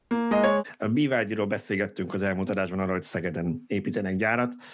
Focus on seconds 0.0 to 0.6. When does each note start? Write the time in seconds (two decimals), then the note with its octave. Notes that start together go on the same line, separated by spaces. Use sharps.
0.11 A#3
0.31 G#3 D#5
0.43 C#5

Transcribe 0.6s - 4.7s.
A BYD-ról beszélgettünk az elmúlt adásban arról, hogy Szegeden építenek gyárat,